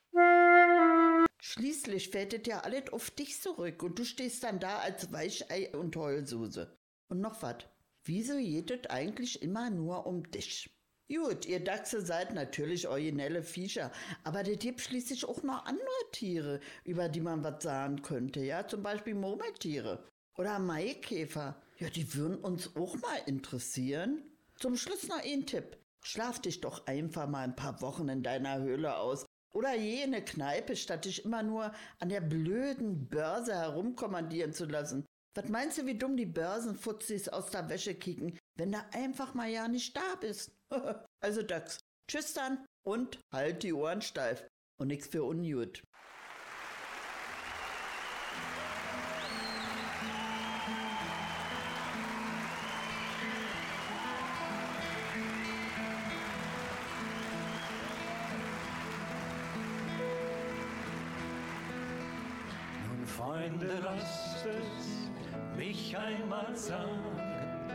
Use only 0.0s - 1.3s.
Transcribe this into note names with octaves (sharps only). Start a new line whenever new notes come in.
F4
E4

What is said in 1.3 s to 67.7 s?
Schließlich fällt ja alles auf dich zurück und du stehst dann da als Weichei und Heulsuse. Und noch was. Wieso es eigentlich immer nur um dich? Gut, ihr Dachse seid natürlich originelle Viecher, aber der gibt schließlich auch noch andere Tiere, über die man was sagen könnte, ja, zum Beispiel Murmeltiere oder Maikäfer. Ja, die würden uns auch mal interessieren. Zum Schluss noch ein Tipp. Schlaf dich doch einfach mal ein paar Wochen in deiner Höhle aus. Oder jene Kneipe, statt dich immer nur an der blöden Börse herumkommandieren zu lassen. Was meinst du, wie dumm die Börsenfutzis aus der Wäsche kicken, wenn du einfach mal ja nicht da bist? also Dax, tschüss dann und halt die Ohren steif und nix für ungut. Freunde, lasst es mich einmal sagen,